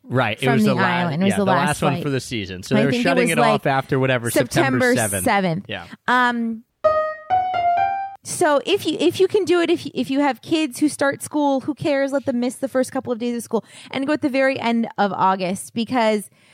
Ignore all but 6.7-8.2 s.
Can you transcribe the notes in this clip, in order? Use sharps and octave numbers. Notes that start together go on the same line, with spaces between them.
D#5
F#5
F5
G5